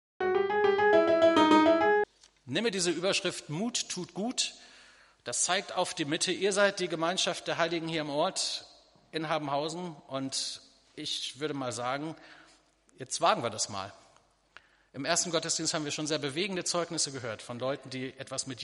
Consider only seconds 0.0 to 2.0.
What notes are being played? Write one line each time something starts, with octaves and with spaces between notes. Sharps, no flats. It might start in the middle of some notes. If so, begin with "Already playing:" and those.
F#4
G4
G#4
G4
G#4
E4
E4
E4
D#4
D#4
E4
G#4